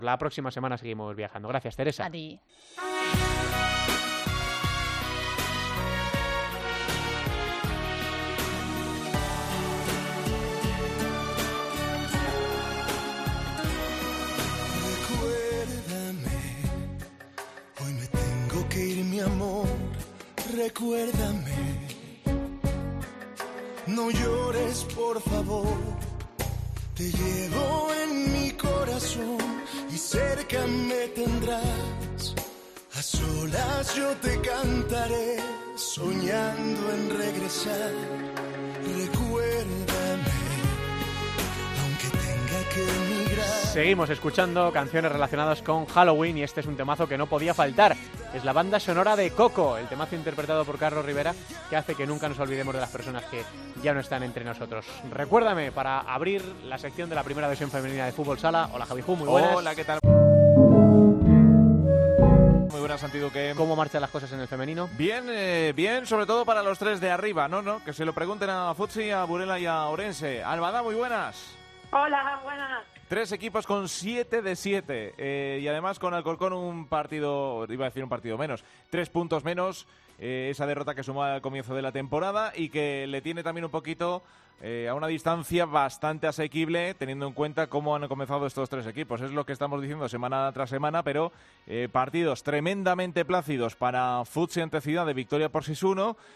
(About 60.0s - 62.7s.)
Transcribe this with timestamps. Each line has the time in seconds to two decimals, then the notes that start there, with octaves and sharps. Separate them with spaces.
60.04 G#2 D3 F3 D5
60.56 F#2 A2 C3
60.70 B1 C#3 G#3 E5
61.21 F2 D#3 A3
61.83 C#5
62.18 G1 C2 D#3 F#3 B3 G#5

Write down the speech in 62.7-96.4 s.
Muy buenas, Santi Duque. ¿Cómo marchan las cosas en el femenino? Bien, eh, bien, sobre todo para los tres de arriba, ¿no? no Que se lo pregunten a Futsi, a Burela y a Orense. Albada, muy buenas. Hola, buenas. Tres equipos con 7 de 7. Eh, y además con Alcorcón un partido, iba a decir un partido menos, tres puntos menos. Eh, esa derrota que sumó al comienzo de la temporada y que le tiene también un poquito eh, a una distancia bastante asequible, teniendo en cuenta cómo han comenzado estos tres equipos. Es lo que estamos diciendo semana tras semana, pero eh, partidos tremendamente plácidos para Futsi ante Ciudad de victoria por 6-1,